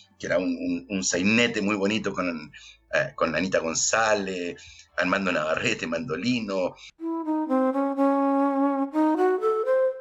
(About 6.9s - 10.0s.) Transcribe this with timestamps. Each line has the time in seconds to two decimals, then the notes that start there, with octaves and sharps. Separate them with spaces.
7.00 E4
7.25 D#4
7.48 C4
7.73 C#4
7.96 C#4
8.93 D#4
9.17 F#4
9.40 A4
9.65 C5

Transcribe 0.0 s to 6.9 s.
que era un, un, sainete muy bonito con, eh, con Anita González, Armando Navarrete, Mandolino,